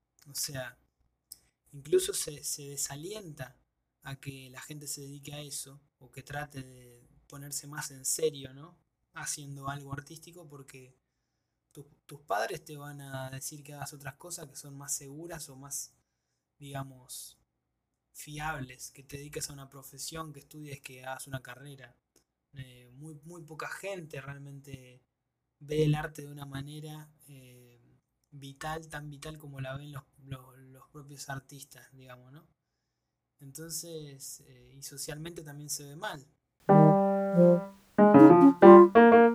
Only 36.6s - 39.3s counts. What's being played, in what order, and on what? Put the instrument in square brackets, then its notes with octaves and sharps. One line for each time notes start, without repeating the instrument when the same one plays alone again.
[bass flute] D#3 [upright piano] G3
[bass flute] F3
[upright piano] G#3
C#3
[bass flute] D#4
[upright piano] F3
[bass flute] C#4
[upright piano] G3 [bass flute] F4
[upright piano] A#3
A#3